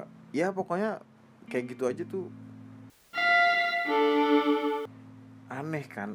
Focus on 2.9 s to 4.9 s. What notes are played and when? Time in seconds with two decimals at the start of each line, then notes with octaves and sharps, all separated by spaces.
3.15 F5 B6
3.86 D4 A4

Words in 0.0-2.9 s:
ya pokoknya kayak gitu aja tuh